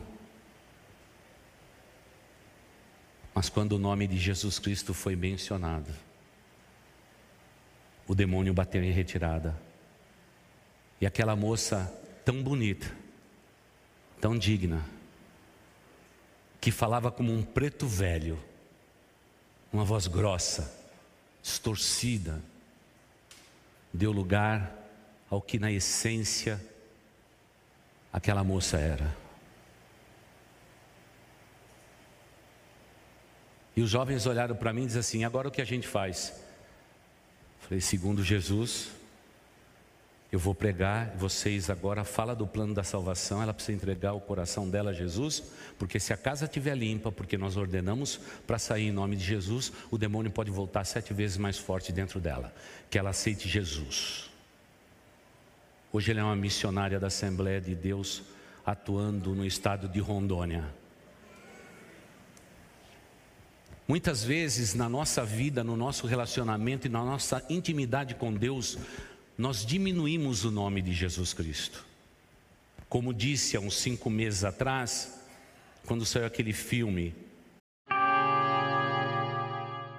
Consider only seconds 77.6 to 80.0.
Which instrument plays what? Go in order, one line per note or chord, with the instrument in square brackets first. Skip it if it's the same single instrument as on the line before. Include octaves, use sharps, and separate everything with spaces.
[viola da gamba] A#2 C#3 G#4 [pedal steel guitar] G4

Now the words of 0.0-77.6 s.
Mas quando o nome de Jesus Cristo foi mencionado, o demônio bateu em retirada. E aquela moça tão bonita, tão digna, que falava como um preto velho, uma voz grossa, distorcida, deu lugar ao que na essência aquela moça era. E os jovens olharam para mim e disseram assim: agora o que a gente faz? Falei, segundo Jesus, eu vou pregar, vocês agora fala do plano da salvação, ela precisa entregar o coração dela a Jesus, porque se a casa estiver limpa, porque nós ordenamos para sair em nome de Jesus, o demônio pode voltar sete vezes mais forte dentro dela. Que ela aceite Jesus. Hoje ela é uma missionária da Assembleia de Deus, atuando no estado de Rondônia. Muitas vezes na nossa vida, no nosso relacionamento e na nossa intimidade com Deus, nós diminuímos o nome de Jesus Cristo. Como disse há uns cinco meses atrás, quando saiu aquele filme,